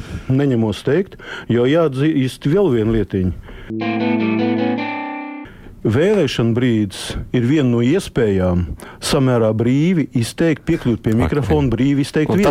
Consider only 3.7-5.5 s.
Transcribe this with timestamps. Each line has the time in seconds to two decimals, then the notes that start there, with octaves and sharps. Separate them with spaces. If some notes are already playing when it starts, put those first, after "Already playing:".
Already playing: A2
3.81 A#3 C4
4.00 A3 B3
4.20 G3 A3
4.39 A3 B3
4.58 B3 C#4
4.78 C4 D4